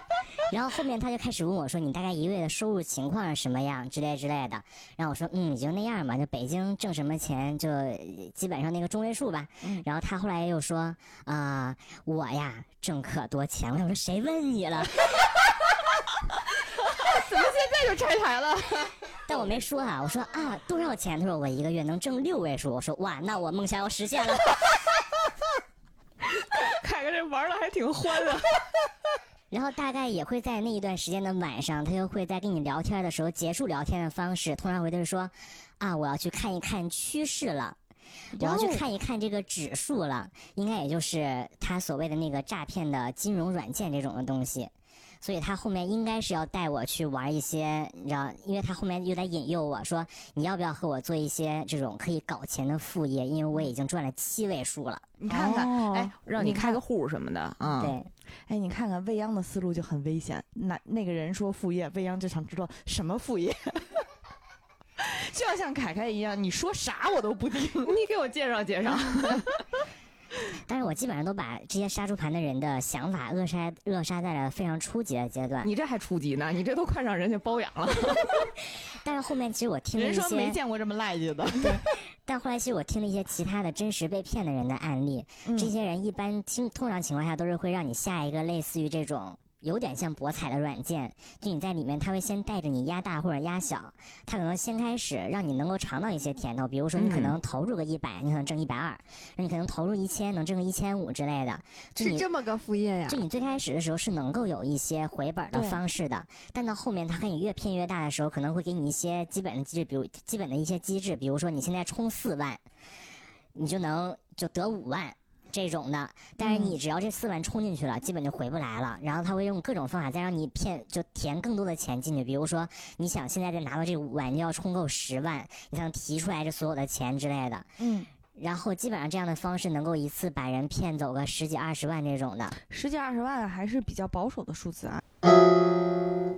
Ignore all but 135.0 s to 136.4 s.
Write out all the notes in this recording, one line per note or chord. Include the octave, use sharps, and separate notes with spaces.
F3 F#3 G#4 E5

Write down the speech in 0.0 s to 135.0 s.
然后后面他就开始问我说：“你大概一个月的收入情况是什么样之类之类的。”然后我说：“嗯，也就那样吧，就北京挣什么钱就基本上那个中位数吧。然后他后来又说：“啊、我呀挣可多钱了。”我想说谁问你了？怎么现在就拆台了？但我没说啊，我说啊多少钱？他说我一个月能挣六位数。我说哇，那我梦想要实现了。凯哥这玩的还挺欢啊。然后大概也会在那一段时间的晚上，他就会在跟你聊天的时候结束聊天的方式，通常会就是说，啊，我要去看一看趋势了。我要去看一看这个指数了，应该也就是他所谓的那个诈骗的金融软件这种的东西，所以他后面应该是要带我去玩一些，你知道，因为他后面又在引诱我说，你要不要和我做一些这种可以搞钱的副业？因为我已经赚了七位数了。你看看，哦哎，让你开个户什么的啊。对，哎，你看看未央的思路就很危险。那那个人说副业，未央就想知道什么副业。就要像凯凯一样，你说啥我都不听。你给我介绍介绍。但是我基本上都把这些杀猪盘的人的想法扼杀扼杀在了非常初级的阶段。你这还初级呢，你这都快让人家包养了。但是后面其实我听了一人说没，见过这么赖劲的。但后来其实我听了一些其他的真实被骗的人的案例，嗯这些人一般听通常情况下都是会让你下一个类似于这种。有点像博彩的软件，就你在里面，他会先带着你压大或者压小，他可能先开始让你能够尝到一些甜头，比如说你可能投入个一百、你可能挣一百二，那你可能投入一千，能挣个一千五之类的。就是你这么个副业呀就？你最开始的时候是能够有一些回本的方式的，但到后面它跟你越骗越大的时候，可能会给你一些基本的机制，比如基本的一些机制，比如说你现在充四万，你就能就得五万。这种的，但是你只要这四万充进去了，基本就回不来了。然后他会用各种方法再让你骗，就填更多的钱进去。比如说，你想现在再拿到这五万，你要充够十万，你才能提出来这所有的钱之类的。嗯，然后基本上这样的方式能够一次把人骗走个十几二十万这种的，十几二十万还是比较保守的数字啊。